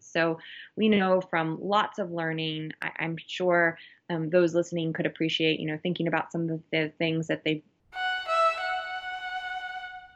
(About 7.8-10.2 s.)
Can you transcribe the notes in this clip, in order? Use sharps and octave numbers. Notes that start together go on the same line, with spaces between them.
F#5
E5
F#5